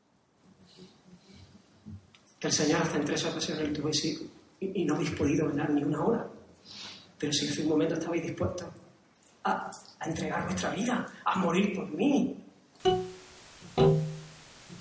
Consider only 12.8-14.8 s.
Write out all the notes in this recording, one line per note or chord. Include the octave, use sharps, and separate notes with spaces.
F#4
D#2 C3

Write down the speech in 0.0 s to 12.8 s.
Que el Señor hace en tres ocasiones le tuvo y, no habéis podido velar ni una hora. Pero si hace un momento estabais dispuestos a, a entregar vuestra vida, a morir por mí,